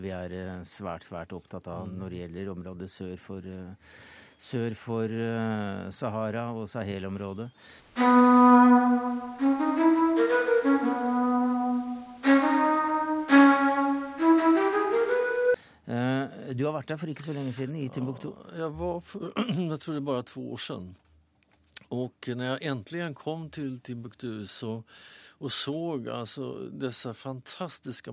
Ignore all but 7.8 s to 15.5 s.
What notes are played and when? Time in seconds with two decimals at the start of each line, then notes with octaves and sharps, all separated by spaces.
7.98 B3
9.40 C#4
9.58 D#4
9.76 E4
9.93 E4
10.17 A#4
10.29 B4
10.46 A#4
10.64 C#4
10.82 B3
12.25 C#4
12.42 D#4
13.30 C#4
14.19 E4
14.38 E4
14.55 G4
14.72 G#4
14.91 A#4
15.08 B4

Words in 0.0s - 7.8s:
vi er svært, svært opptatt av når det gjelder området sør for, sør for Sahara og Sahel-området.